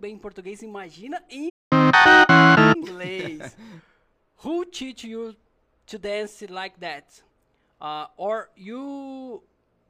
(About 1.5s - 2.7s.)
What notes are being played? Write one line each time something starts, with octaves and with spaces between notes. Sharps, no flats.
D#3 C4
F#5 G5 A5 A#5 C#6 D#6
D#4 F#4 F#5 G5 A#5
E3 C#4 F#5 C6
D#3 A3 E4 F6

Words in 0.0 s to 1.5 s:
bem em português, imagina em